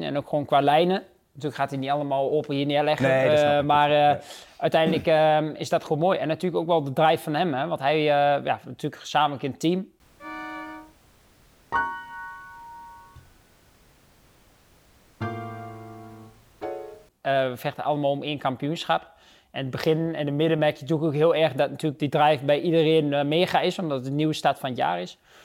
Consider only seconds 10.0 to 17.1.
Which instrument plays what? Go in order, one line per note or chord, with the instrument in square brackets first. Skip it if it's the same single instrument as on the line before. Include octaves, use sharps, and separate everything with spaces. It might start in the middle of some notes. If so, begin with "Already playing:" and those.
[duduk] D#4 [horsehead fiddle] D5 F#5
[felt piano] A#5 C#6 F#6
A2 A#3 F4 F5 D6 G6
F4 G#4 A4 C#5 D#5 F#5